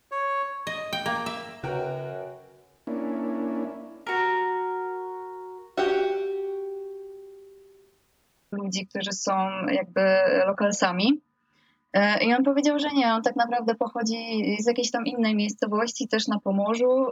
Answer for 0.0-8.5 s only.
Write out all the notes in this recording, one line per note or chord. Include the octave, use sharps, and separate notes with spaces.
C#5
D#5
G5
A#3
E5
F#2 C#3 F#4 A#4 B4 G5
A#3 C#4 D4 E4
F#4 A#4
F#4 G4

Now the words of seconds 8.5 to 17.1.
ludzi, którzy są jakby lokalsami. E, I on powiedział, że nie, on tak naprawdę pochodzi z jakiejś tam innej miejscowości, też na Pomorzu